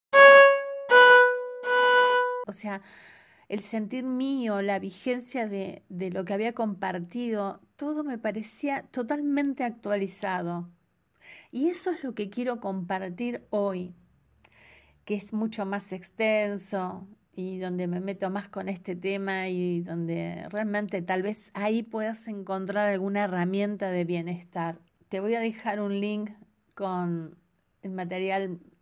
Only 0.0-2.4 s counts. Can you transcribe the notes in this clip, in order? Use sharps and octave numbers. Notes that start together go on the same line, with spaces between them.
C#5
B4
B4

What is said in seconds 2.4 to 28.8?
O sea, el sentir mío, la vigencia de, lo que había compartido, todo me parecía totalmente actualizado. Y eso es lo que quiero compartir hoy, que es mucho más extenso y donde me meto más con este tema y donde realmente tal vez ahí puedas encontrar alguna herramienta de bienestar. Te voy a dejar un link con el material